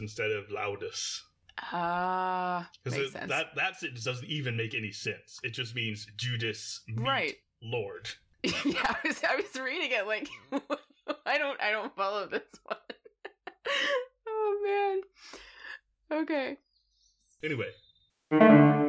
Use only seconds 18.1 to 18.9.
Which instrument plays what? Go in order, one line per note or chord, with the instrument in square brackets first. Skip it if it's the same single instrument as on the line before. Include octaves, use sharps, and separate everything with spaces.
[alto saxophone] D#3
A3
D3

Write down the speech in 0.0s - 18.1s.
instead of laudus. Ah, Because makes sense. that that's it doesn't even make any sense. It just means Judas meet Right. Lord. yeah, I was, I was reading it like I don't I don't follow this one. oh man. Okay. Anyway,